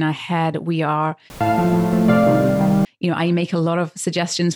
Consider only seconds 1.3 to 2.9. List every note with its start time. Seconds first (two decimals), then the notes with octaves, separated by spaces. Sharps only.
1.41 A2 F5 A5
1.58 F3 A3
1.74 A2
1.92 F3 A3
2.08 C3 D5 F5
2.26 D#3 G3
2.44 C3
2.60 D#3 G3